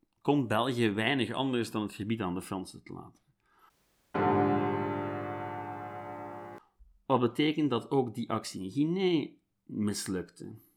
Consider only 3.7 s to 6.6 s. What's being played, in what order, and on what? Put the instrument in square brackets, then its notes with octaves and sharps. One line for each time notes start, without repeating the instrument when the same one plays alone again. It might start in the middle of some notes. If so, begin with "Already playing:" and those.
[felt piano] A#1 G#2 D3 G3